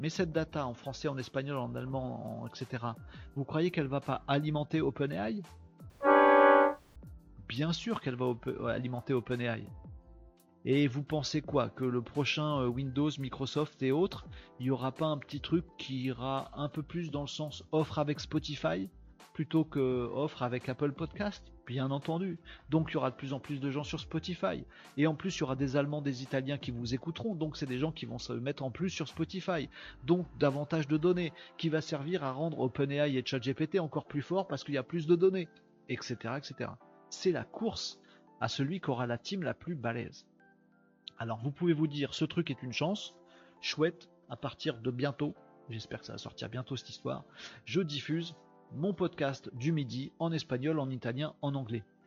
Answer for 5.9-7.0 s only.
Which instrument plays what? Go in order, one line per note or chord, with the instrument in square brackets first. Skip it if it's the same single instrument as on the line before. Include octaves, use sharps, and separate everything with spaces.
[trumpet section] C#4 D4 G4 B4 C#5